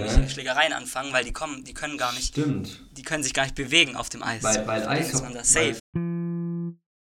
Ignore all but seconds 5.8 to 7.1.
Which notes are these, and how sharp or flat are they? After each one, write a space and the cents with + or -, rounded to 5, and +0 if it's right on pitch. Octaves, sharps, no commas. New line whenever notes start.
F3 -40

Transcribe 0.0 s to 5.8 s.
irgendwelche Schlägereien anfangen, weil die kommen, die können gar nicht, Stimmt. die können sich gar nicht bewegen auf dem Eis. Weil, weil, Eisho weil, safe.